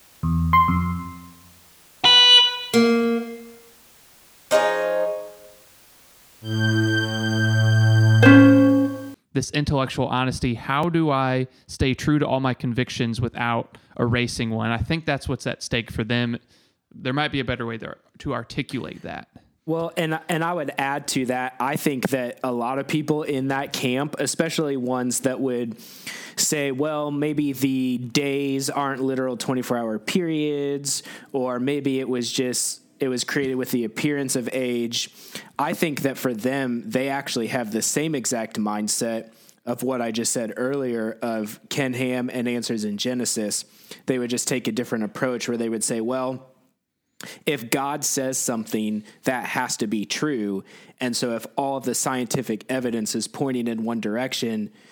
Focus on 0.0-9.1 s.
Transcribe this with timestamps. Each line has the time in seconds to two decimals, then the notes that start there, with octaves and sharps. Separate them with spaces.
0.23 E2
0.53 C6
0.68 F2
2.05 B4
2.74 A#3
4.51 F3 D#4 G#4 C#5
6.40 A2 G6
8.23 C#4 C5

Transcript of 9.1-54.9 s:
this intellectual honesty. How do I stay true to all my convictions without erasing one? I think that's what's at stake for them. There might be a better way to articulate that. Well, and and I would add to that. I think that a lot of people in that camp, especially ones that would say, well, maybe the days aren't literal 24-hour periods or maybe it was just it was created with the appearance of age. I think that for them, they actually have the same exact mindset of what I just said earlier of Ken Ham and Answers in Genesis. They would just take a different approach where they would say, well, if God says something, that has to be true. And so, if all of the scientific evidence is pointing in one direction,